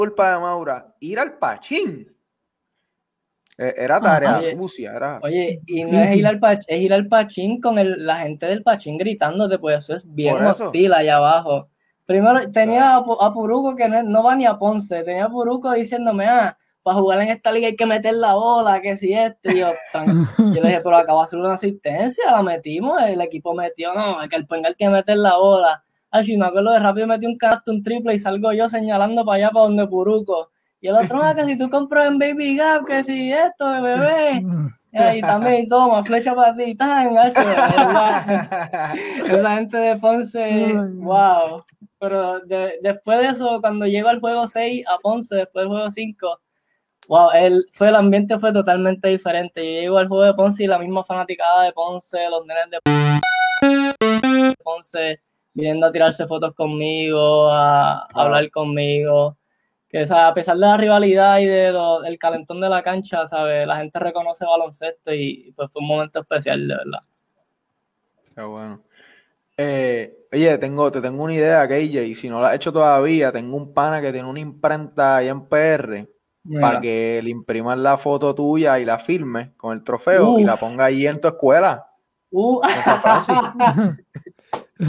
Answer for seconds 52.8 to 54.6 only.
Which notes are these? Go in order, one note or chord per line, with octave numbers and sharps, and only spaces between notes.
D3
F#5
C#4
A3
C4